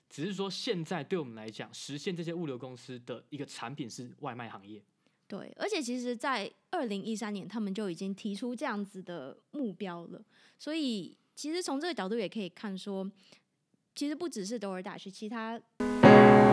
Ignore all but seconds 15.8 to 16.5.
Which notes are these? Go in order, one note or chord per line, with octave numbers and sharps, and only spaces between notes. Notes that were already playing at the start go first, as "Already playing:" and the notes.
Already playing: G#3 B3
C#2 B2 G#3 C#4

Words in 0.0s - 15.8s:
只是说现在对我们来讲，实现这些物流公司的一个产品是外卖行业。对，而且其实，在二零一三年，他们就已经提出这样子的目标了。所以，其实从这个角度也可以看说，其实不只是 DoorDash，其他